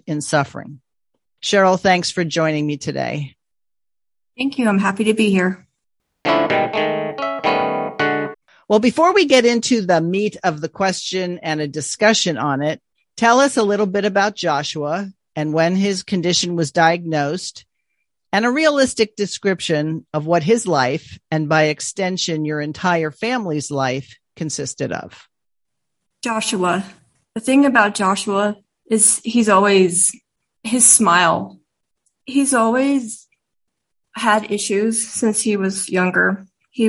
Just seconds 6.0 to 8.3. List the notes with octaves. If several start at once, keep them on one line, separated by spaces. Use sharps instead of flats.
D3 F3 A3 C#4 D4 E4
B2 D#3 G3 G#3
D#3 G#3 A3
C#4 E5
D#3 G3 A3 B3 C#4
D3 G#3 F#4 F#5